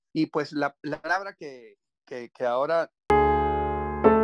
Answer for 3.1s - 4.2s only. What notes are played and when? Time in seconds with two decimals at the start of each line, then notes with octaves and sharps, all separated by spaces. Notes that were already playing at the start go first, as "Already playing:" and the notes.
Already playing: D2 D3 G#4
4.04 A3 A4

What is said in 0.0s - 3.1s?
Y pues la palabra que, que, que, ahora